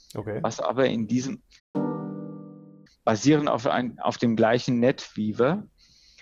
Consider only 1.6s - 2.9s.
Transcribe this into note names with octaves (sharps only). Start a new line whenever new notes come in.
D#3 G3 B3 D4 A#4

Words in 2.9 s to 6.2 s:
basierend auf, ein, auf dem gleichen NetWeaver